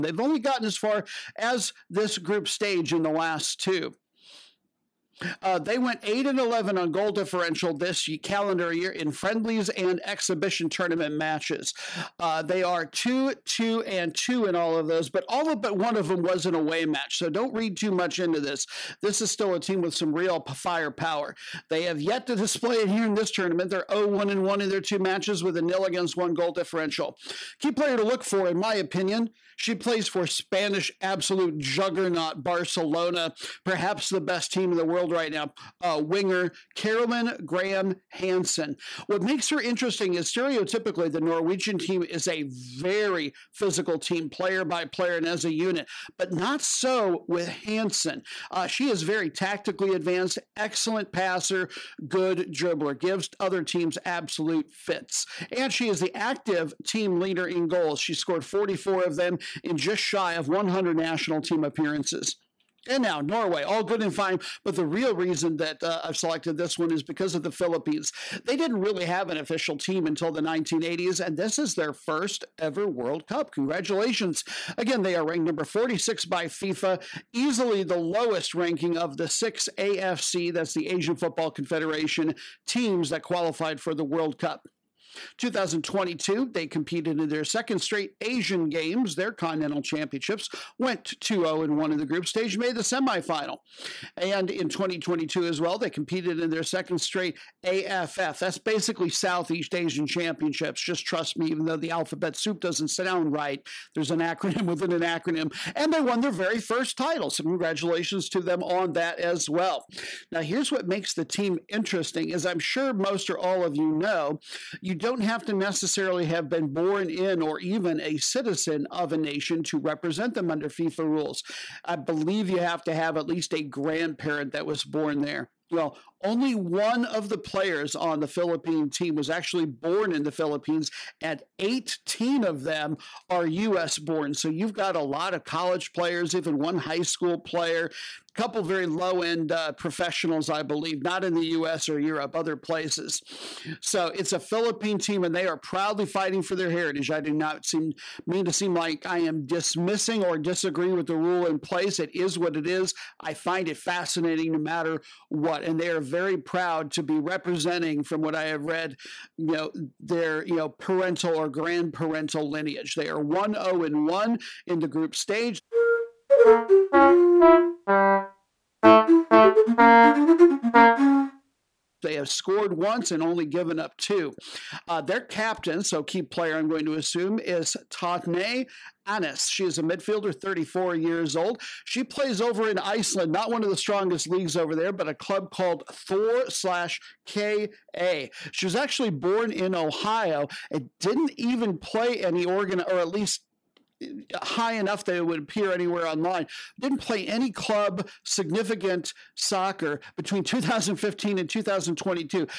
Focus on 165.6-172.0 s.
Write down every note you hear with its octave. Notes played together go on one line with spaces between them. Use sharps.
A#4
C#5
A#4
A#3 A4
G4
C#4 F4
E4
F4
E4
G3
A3 E4
E4
A3 E4
G4
A4
A#3
A#3 C#4
D4
D4
E4
F4
C#4
A#3
A#3 C#4
C#4